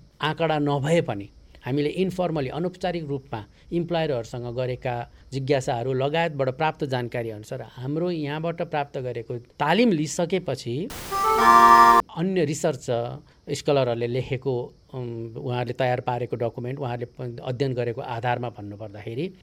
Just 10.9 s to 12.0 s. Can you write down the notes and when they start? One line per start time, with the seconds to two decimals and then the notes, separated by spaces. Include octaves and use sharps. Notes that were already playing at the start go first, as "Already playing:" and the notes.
11.11 G4
11.23 A4
11.37 A#3 F4 G4 A#4